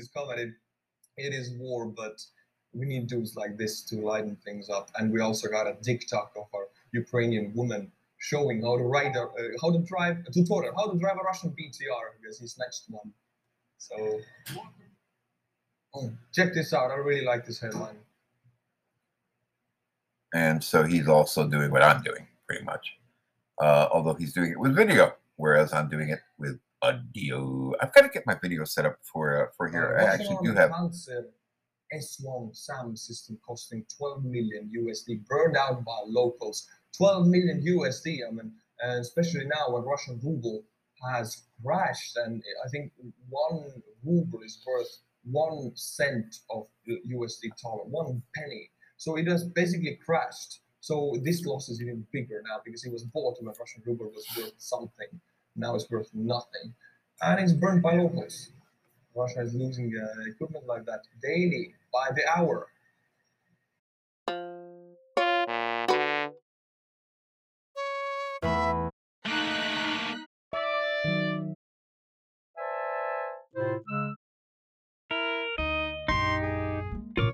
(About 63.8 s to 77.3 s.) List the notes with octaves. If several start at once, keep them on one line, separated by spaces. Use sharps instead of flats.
F3
F4 C#5
A#2
D3 F#4 B4
C#5
E2 A3 E5 B5
A3 A#3 D#4 F#6 B6
D5 E5
D#3 F#3
B4 C5 D5 E5 G#5 A5
A2 C3 E4 F4 C5
C#3 G#3 E6
E4 A#4
D2 D#4 D#5
A#1 F#2 D#4 G4 C6
G#4
G#3 A#3
A1 A#2 F4 A#4 C#5 D6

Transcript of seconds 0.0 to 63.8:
He's commented it is war, but we need dudes like this to lighten things up. And we also got a TikTok of a Ukrainian woman showing how to ride, a, uh, how to drive, a tutorial, how to drive a Russian BTR because he snatched one. So oh, check this out. I really like this headline. And so he's also doing what I'm doing, pretty much. Uh, although he's doing it with video, whereas I'm doing it with audio. I've got to get my video set up for uh, for here. Uh, I actually do have. S1 SAM system costing 12 million USD, burned out by locals. 12 million USD. I mean, and especially now when Russian ruble has crashed, and I think one ruble is worth one cent of USD dollar, one penny. So it has basically crashed. So this loss is even bigger now because it was bought when Russian ruble was worth something. Now it's worth nothing, and it's burned by locals. Russia is losing uh, equipment like that daily by the hour.